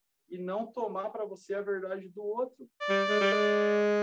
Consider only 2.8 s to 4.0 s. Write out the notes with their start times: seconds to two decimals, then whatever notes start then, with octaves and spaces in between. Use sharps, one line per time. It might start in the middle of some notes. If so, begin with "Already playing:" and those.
Already playing: D5
2.89 G3
3.09 G#3
3.21 G3
3.32 G#3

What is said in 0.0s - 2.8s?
e não tomar para você a verdade do outro.